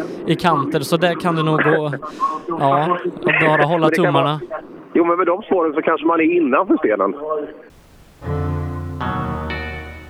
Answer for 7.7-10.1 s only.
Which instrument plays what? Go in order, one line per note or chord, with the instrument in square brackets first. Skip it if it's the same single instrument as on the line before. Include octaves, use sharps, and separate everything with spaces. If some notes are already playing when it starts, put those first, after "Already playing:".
[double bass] F2 D3
[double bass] D#2 [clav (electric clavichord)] B2 F#3
[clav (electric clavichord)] F#4 D5